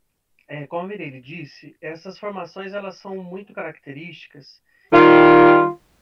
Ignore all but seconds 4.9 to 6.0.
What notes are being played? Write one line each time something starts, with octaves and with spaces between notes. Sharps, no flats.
D#3 G3 F4